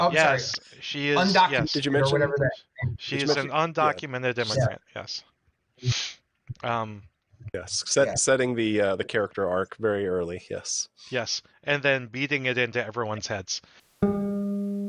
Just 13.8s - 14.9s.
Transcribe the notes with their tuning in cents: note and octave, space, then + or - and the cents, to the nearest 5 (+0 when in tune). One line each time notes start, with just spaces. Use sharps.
G3 +45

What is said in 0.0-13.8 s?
Oh, yes, she is. Undocumented. Yes, Did you or mention? whatever that? she is you an mention- undocumented immigrant. Yes. Um. Yes. Set, Yeah. Setting the uh, the character arc very early. Yes. Yes, and then beating it into everyone's heads.